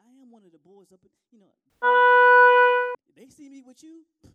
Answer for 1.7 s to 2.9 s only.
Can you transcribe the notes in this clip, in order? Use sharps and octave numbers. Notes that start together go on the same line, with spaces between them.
B4